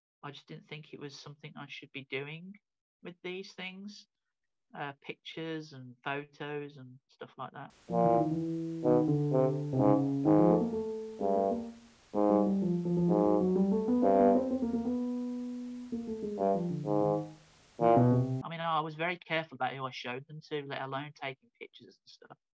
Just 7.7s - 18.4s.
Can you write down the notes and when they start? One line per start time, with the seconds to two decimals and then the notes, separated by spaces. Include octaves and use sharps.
7.89 A#2 F3
8.04 E3
8.17 D#3
8.31 E3
8.84 B2 D#3
9.08 D3
9.32 C3
9.73 C3
9.78 G#2 C#3
10.25 G#2 D#3
10.38 F3
10.49 A3
10.61 A#3
10.73 A3
11.21 G2 G#3
11.36 A3
11.51 A#3
12.14 G#2 G#3
12.30 G3
12.46 G3
12.62 F3
12.85 F3
12.97 F3
13.09 G#2 F#3
13.24 F#3
13.41 F#3
13.56 G3
13.71 A3
13.88 B3
14.03 G2 C4
14.19 B3
14.35 C4
14.51 C4
14.62 A#3
14.73 A#3
14.85 B3
15.92 A#3
16.07 A3
16.22 G#3
16.38 G2 G3
16.55 F3
16.70 D3
16.85 G#2 D3
17.01 D#3
17.80 A#2 E3
17.96 B2
18.11 C3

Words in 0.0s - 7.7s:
I just didn't think it was something I should be doing with these things. Uh, pictures and photos and stuff like that.